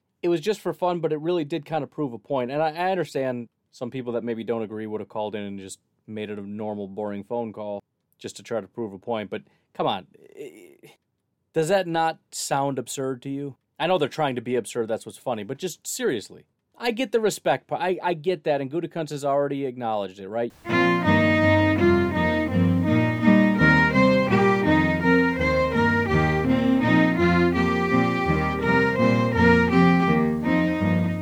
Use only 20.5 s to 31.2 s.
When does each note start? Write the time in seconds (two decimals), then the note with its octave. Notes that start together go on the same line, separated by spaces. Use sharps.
20.70 A#2 F3 C4 F4
21.06 G2 D#3 A#3 D#4
21.42 G2 D#3 C4
21.78 F2 C3 G3 C4 F4
22.14 F2 F3 A#3 D#4
22.50 G2 F3 A#3 C4
22.86 A#2 A#3 D#4
23.22 A#2 G3 A#3 D#4
23.58 D#2 D#3 G3 C4 A#4
23.94 C3 G3 C4 C5
24.30 A#2 G3 A#3 G4
24.66 F2 D#3 C4 D#4
25.02 C3 F3 C4 A#4
25.39 D#2 D#3 C4 C5
25.74 G2 D#3 A#3 A#4
26.10 D#2 D#3 A#3 G4
26.46 A#2 A#3 C4
26.82 A#2 F3 C4 D#4
27.18 F2 F3 C4 F4
27.54 F2 F3 A#3 G4
27.90 A#2 F3 C4
28.27 D#2 D#3 G3 C4
28.62 F2 C3 G3 A#4
28.98 A#2 G3 C4 C5
29.34 F2 F3 A#3 A#4
29.71 C3 F3 C4 G4
30.06 D#2 D#3 A#3
30.43 F2 F3 C4 D#4
30.79 G2 F3 A#3